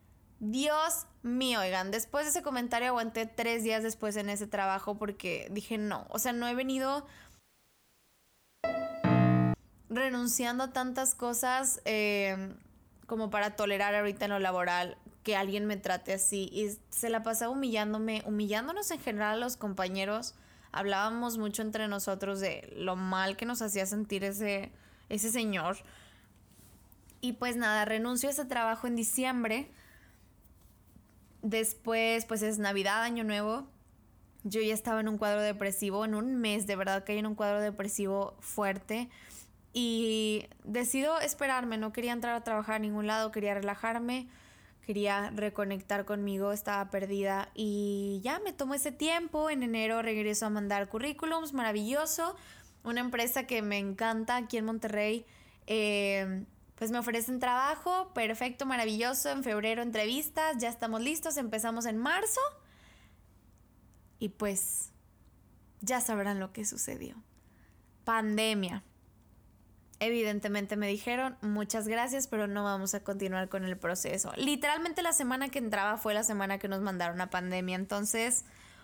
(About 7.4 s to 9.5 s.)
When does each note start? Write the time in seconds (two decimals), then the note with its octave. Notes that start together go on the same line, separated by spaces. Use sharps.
8.64 E5
9.04 B1